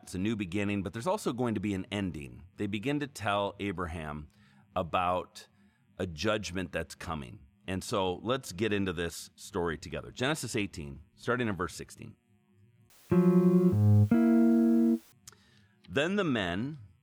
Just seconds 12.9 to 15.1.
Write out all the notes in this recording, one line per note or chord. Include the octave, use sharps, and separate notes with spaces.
F3 F#3
G#2
A#3 E4